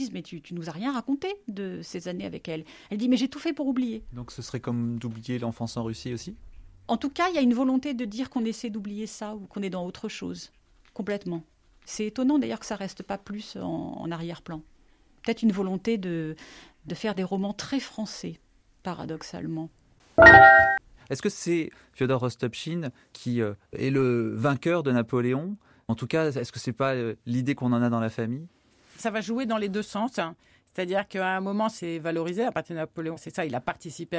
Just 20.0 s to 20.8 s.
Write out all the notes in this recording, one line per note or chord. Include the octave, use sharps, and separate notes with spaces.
E5 G5 F6 G6 A#6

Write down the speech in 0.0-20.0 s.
disent mais tu, tu nous as rien raconté de ces années avec elle. Elle dit mais j'ai tout fait pour oublier. Donc ce serait comme d'oublier l'enfance en Russie aussi? En tout cas, il y a une volonté de dire qu'on essaie d'oublier ça ou qu'on est dans autre chose complètement. C'est étonnant d'ailleurs que ça reste pas plus en, en arrière-plan. Peut-être une volonté de, de faire des romans très français paradoxalement.